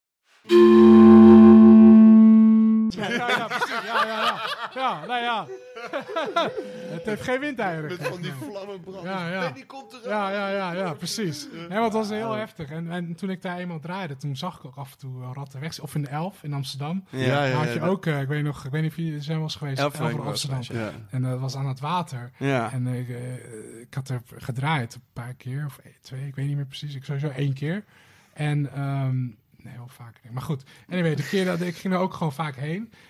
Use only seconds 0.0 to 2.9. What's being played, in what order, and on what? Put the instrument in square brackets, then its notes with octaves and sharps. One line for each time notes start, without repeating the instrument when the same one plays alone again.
[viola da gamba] A3 [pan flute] F4